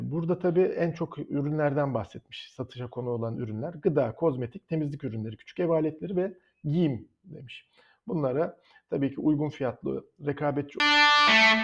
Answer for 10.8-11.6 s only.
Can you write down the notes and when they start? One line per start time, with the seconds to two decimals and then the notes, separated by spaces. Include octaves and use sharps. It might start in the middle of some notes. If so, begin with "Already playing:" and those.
Already playing: D4
11.28 A3